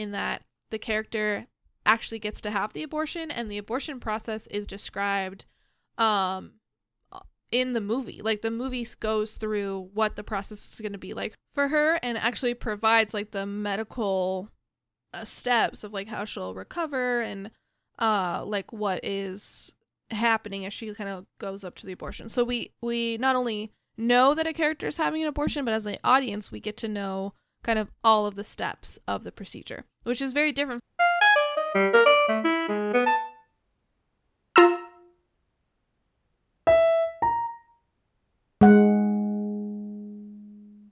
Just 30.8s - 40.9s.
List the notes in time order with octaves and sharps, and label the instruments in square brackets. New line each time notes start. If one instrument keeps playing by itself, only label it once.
[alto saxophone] F5
G#5
D5
D#5
G3
A#4
D5
A3
E4
G#3
B3
A5
[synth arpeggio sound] F4 A#5 E6
[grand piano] E5
A#5
[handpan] G#3 F#5